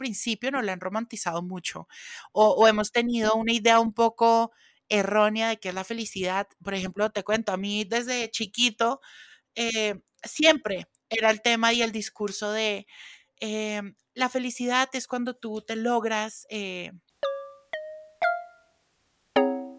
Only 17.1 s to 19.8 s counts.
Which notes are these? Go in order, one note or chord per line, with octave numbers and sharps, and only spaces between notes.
C#5 D6
D#5
E5 F5 F6
C4 E4 G#4 C#5 F#5 A#5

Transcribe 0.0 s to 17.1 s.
principio, no la han romantizado mucho o, hemos tenido una idea un poco errónea de qué es la felicidad. Por ejemplo, te cuento, a mí desde chiquito eh, siempre era el tema y el discurso de eh, la felicidad es cuando tú te logras eh,